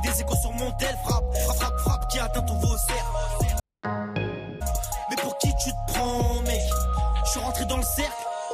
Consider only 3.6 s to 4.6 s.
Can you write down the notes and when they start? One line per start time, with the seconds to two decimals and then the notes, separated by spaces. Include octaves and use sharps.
3.83 G#2 G#3 D#4
4.16 G#1 G#5